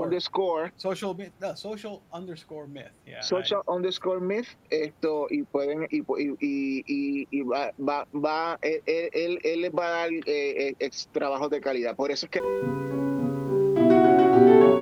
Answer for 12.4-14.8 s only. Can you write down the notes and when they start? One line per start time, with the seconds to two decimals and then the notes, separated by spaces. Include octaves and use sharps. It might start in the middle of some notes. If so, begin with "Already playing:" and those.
Already playing: G3 B4
12.62 C#3
12.90 C#4
13.18 C#3
13.47 G3
13.76 B2 E4
13.90 F#4
14.04 C#4 F#4
14.19 F#4
14.33 B2 G4
14.47 A4
14.61 F#3 C#5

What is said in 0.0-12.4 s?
underscore social myth. No, social underscore myth. Yeah. social underscore myth esto y pueden y, y, y, y- va, va, va él, él, él les va a dar eh, eh, ex- trabajos de calidad por eso es que